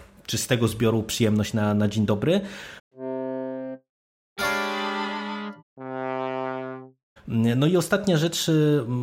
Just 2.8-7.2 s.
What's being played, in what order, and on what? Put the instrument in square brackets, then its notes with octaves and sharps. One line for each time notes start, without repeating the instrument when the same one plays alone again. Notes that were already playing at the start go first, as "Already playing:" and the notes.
[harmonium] C3
[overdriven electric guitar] G#3 [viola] D4 B5 [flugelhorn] G4 [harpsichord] C#5 D5 F5
[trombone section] C3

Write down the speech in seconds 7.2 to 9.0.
No i ostatnia rzecz, y,